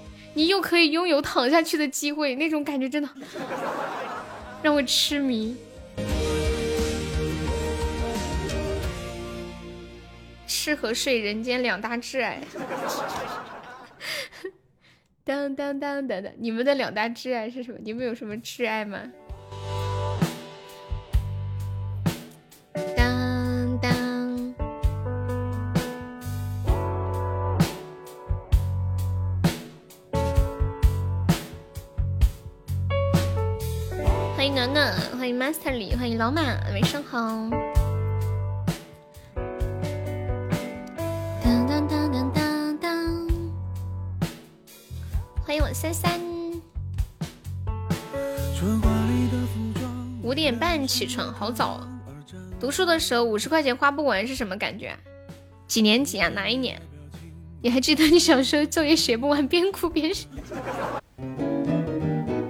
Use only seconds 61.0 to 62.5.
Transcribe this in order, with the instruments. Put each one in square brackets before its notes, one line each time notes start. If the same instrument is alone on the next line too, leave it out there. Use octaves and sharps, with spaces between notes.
[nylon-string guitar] C3 C4
D3 G3 A#3 B3 C#4 E4
E3 B3 D4 G#4 D5 E5
C#3 D#4 A#4
D#3 G3 A#3 D4
A2 B3 D#4 F#4 G#4 A4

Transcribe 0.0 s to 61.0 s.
你又可以拥有躺下去的机会，那种感觉真的让我痴迷。吃和睡人间两大挚爱。当当当当当！你们的两大挚爱是什么？你们有什么挚爱吗？Master 李，欢迎老马，晚上好。当当当当当当！欢迎我三三。五点半起床，好早啊！读书的时候五十块钱花不完是什么感觉？几年级啊？哪一年？你还记得你小时候作业写不完，边哭边写？